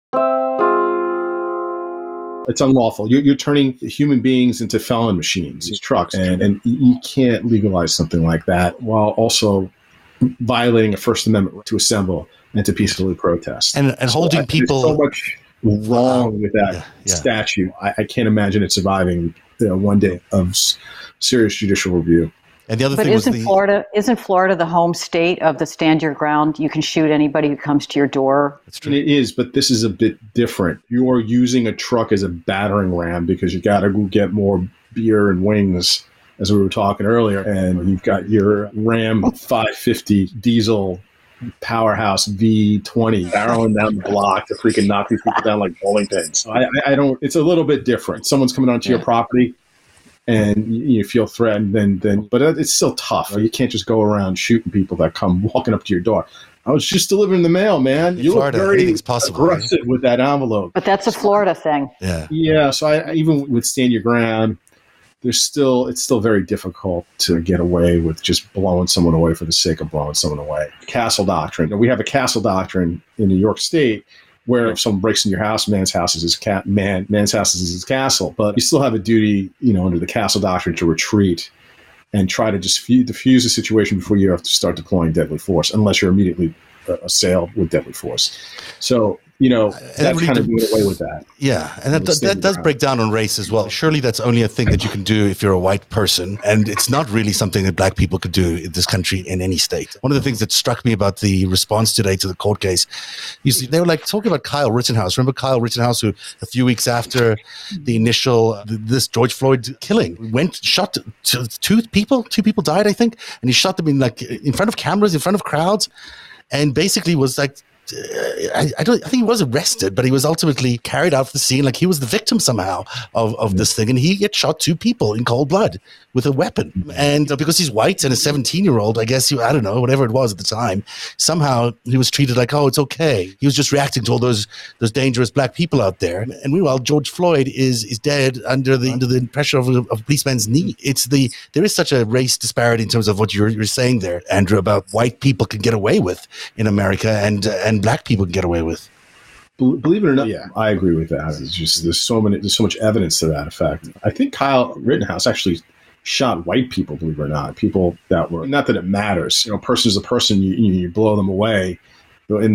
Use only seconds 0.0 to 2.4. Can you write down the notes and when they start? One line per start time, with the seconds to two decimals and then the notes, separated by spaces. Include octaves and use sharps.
0.13 C4 E5
0.59 G#3 F4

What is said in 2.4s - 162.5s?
It's unlawful. You're, you're turning human beings into felon machines, these trucks, and and you can't legalize something like that while also violating a First Amendment to assemble and to peacefully protest. And and holding There's people. so much wrong with that Yeah, yeah. statute. I, I can't imagine it surviving you know, one day of serious judicial review. And the other But thing isn't the. Florida isn't Florida the home state of the stand your ground? You can shoot anybody who comes to your door. It's And true. it is, but this is a bit different. You are using a truck as a battering ram because you got to go get more beer and wings, as we were talking earlier, and you've got your Ram 550 diesel powerhouse V20 barreling down the block to freaking knock these people down like bowling pins. I, I, I don't. It's a little bit different. Someone's coming onto your property. And you, you feel threatened, then, then, but it's still tough. You can't just go around shooting people that come walking up to your door. I was just delivering the mail, man. You Florida, look very anything's possible, right? aggressive with that envelope. But that's a Florida thing. Yeah. Yeah, so I, I even with stand your ground, there's still it's still very difficult to get away with just blowing someone away for the sake of blowing someone away. Castle doctrine. We have a castle doctrine in New York State where if someone breaks in your house, man's house is his cat man man's house is his castle. But you still have a duty, you know, under the castle doctrine to retreat and try to just fu- diffuse the situation before you have to start deploying deadly force, unless you're immediately uh, assailed with deadly force. So you know that that's really kind of doing away with that. Yeah, and that, We'll that, does break down on race as well. Surely that's only a thing that you can do if you're a white person, and it's not really something that black people could do in this country in any state. One of the things that struck me about the response today to the court case, you see, they were like talking about Kyle Rittenhouse. Remember Kyle Rittenhouse, who a few weeks after the initial this George Floyd killing went shot t- two people, two people died, I think, and he shot them in like in front of cameras, in front of crowds, and basically was like I, I don't. I think he was arrested, but he was ultimately carried out of the scene like he was the victim somehow of, of this thing, and he get shot two people in cold blood with a weapon, and uh, because he's white and a seventeen year old, I guess he, I don't know whatever it was at the time. Somehow he was treated like oh it's okay. He was just reacting to all those those dangerous black people out there, and meanwhile George Floyd is is dead under the under the pressure of a, of a policeman's knee. It's the there is such a race disparity in terms of what you're you're saying there, Andrew, about white people can get away with in America and uh, and black people can get away with. Believe it or not, yeah, I agree with that. It's just there's so many, there's so much evidence to that effect. I think Kyle Rittenhouse actually shot white people. Believe it or not, people that were not that it matters. You know, person is a person. You you, you blow them away. In